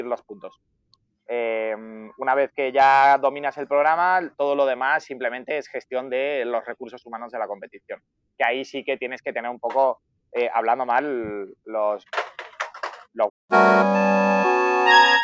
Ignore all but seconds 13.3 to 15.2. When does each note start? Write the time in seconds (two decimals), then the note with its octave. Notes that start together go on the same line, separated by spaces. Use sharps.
13.52 G3 A3 B3 C#4 F#4 A#4 G#5
13.94 A5
14.44 F#4
14.86 A#5 G#6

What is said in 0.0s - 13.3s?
los puntos. Eh, una vez que ya dominas el programa, todo lo demás simplemente es gestión de los recursos humanos de la competición. Que ahí sí que tienes que tener un poco, eh, hablando mal, los, los